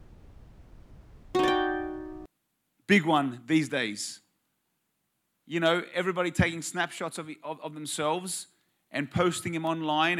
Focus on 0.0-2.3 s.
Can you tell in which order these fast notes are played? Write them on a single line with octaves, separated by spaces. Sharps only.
F#4 D#4 D5 G5